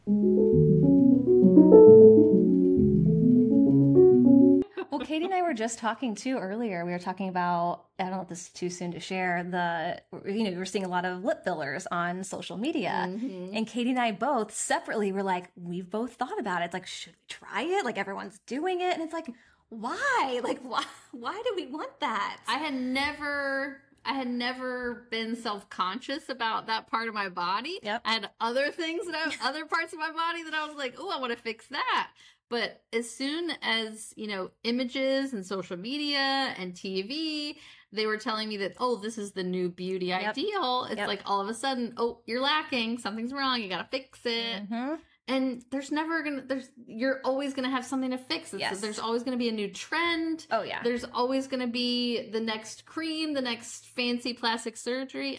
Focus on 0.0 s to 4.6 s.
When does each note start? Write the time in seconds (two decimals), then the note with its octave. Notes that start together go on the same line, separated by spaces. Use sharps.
0.07 G#3
0.22 F#4
0.37 A4
0.52 D#2
0.67 F#3
0.83 C#4
0.98 B2
1.11 B3
1.27 F#4
1.42 F#3
1.56 D#4
1.72 A4
1.87 A2
2.01 A3
2.17 D#4
2.31 F#3
2.47 C#4
2.62 F#4
2.76 C#2
2.91 E3
3.06 A3
3.20 B2
3.36 A3
3.50 C#4
3.66 C#3
3.80 C#4
3.95 F#4
4.11 B2
4.25 C#4
4.40 F#4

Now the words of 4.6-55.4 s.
Well katie and i were just talking too earlier. We were talking about i don't know if this is too soon to share the you know we were seeing a lot of lip fillers on social media. Mm-hmm. and katie and i both separately were like we've both thought about it. It's like should we try it? Like everyone's doing it. And it's like why? Like why why do we want that? I had never I had never been self conscious about that part of my body. Yep. I had other things that I, other parts of my body that I was like, oh, I want to fix that. But as soon as, you know, images and social media and TV, they were telling me that, oh, this is the new beauty yep. ideal. It's yep. like all of a sudden, oh, you're lacking. Something's wrong. You got to fix it. Mm-hmm and there's never gonna there's you're always gonna have something to fix. Yes. there's always gonna be a new trend. Oh yeah. There's always gonna be the next cream the next fancy plastic surgery.